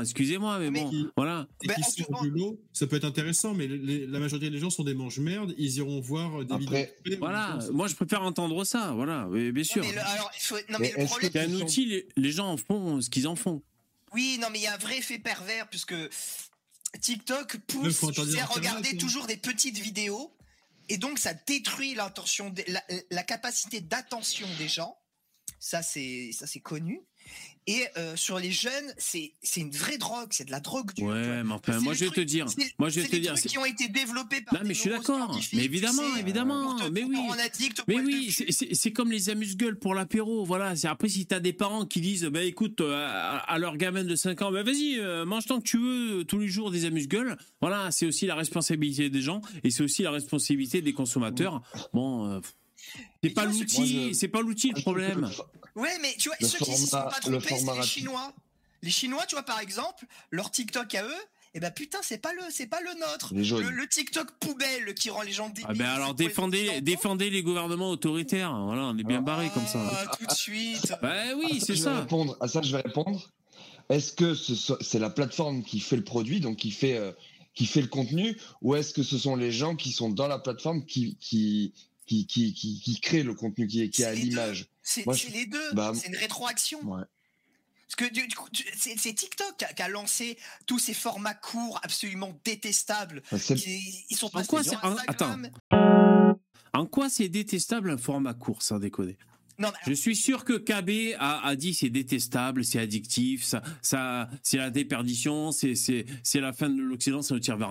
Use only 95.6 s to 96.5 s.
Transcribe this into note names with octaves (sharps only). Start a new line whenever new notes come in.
F#3 G#3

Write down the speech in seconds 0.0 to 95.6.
Excusez-moi, mais Mais bon, qui- voilà. Et Ben, qui du lot, ça peut être intéressant, mais les- la majorité des gens sont des mange-merdes, ils iront voir des Après- vidéos. Voilà. Moi, je préfère entendre ça. Voilà. Oui, bien Non, sûr. mais le, alors, il faut- non, Mais mais le est-ce problème, C'est un outil, les, les gens en font ce qu'ils en font. Oui, non, mais il y a un vrai effet pervers puisque TikTok pousse tu sais, regarder hein. toujours des petites vidéos et donc ça détruit l'intention, la, la capacité d'attention des gens. Ça c'est ça c'est connu. Et euh, sur les jeunes, c'est c'est une vraie drogue, c'est de la drogue dure. Ouais, mais enfin, moi, je vais te dire. c'est- Moi, je vais te dire. trucs qui ont été développés par Non, mais je suis d'accord. Mais évidemment, tu sais, évidemment. te- Mais oui. addict Mais oui, c'est- comme les amuse-gueules pour l'apéro. Voilà. Après si t'as des parents qui disent, bah écoute, euh, à, à leur gamin de 5 ans, bah vas-y, euh, mange tant que tu veux euh, tous les jours des amuse-gueules. Voilà, c'est aussi la responsabilité des gens et c'est aussi la responsabilité des consommateurs. Bon, euh, c'est pas l'outil, c'est pas l'outil le problème. Ouais, mais tu vois, Le ceux qui s'y sont pas le trompés, c'est les. Chinois. Les Chinois, tu vois, par exemple, leur TikTok à eux, eh ben putain, c'est pas le, c'est pas le nôtre. Le, le TikTok poubelle qui rend les gens débiles. Ah ben alors c'est défendez, défendez les gouvernements autoritaires. Voilà, on est bien barré comme ça. Ah, tout de suite. Bah oui, c'est je vais ça. répondre. À ça, je vais répondre. Est-ce que ce c'est la plateforme qui fait le produit, donc qui fait euh, qui fait le contenu, ou est-ce que ce sont les gens qui sont dans la plateforme qui qui qui qui qui, qui créent le contenu qui est qui est deux. l'image C'est Moi, c'est je- les deux. bah, c'est une rétroaction. Ouais. Parce que du, du coup, tu- c'est c'est TikTok qui a, qui a lancé tous ces formats courts absolument détestables. Qui, ils sont En quoi en-.